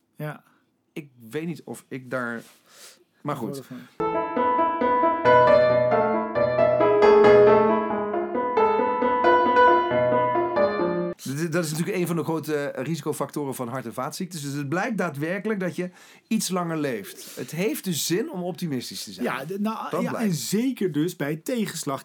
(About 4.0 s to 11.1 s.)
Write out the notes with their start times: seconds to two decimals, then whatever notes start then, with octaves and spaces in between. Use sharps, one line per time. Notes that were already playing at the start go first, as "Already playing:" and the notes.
Already playing: E3 A4
4.14 E4
4.36 B3
4.58 E4
4.81 B3
5.03 E4
5.25 B2 B4
5.47 B2 D5
5.70 B2
5.91 A3 F5
6.14 E4
6.35 B2 D5
6.58 B2 E5
6.80 E4 G#4
7.02 A3 G#4
7.24 B2 G#4
7.47 A3
7.69 E4
7.90 G#3
8.13 F4
8.35 B3
8.57 G#3 A4
8.79 B3
9.02 B3
9.24 F4 B4
9.46 B3
9.56 B4
9.67 F4
9.91 B2
10.12 B3
10.35 F4
10.56 G#3 D5
10.79 F3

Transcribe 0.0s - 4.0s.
ja. Ik weet niet of ik daar. Maar goed,